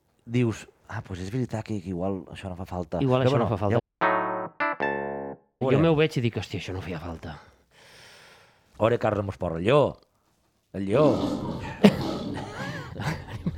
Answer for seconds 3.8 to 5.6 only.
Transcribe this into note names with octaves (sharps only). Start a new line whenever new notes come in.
A2 F#3 A3 D#4
D4 E4
C#2 A5